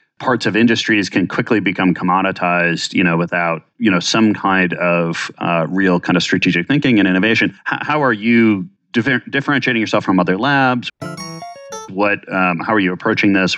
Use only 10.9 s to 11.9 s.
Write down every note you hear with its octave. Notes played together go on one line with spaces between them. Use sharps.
D3 F3 E5 F6
E3 A#5 C#6
F5
C#5
A4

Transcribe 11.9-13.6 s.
What, um, how are you approaching this?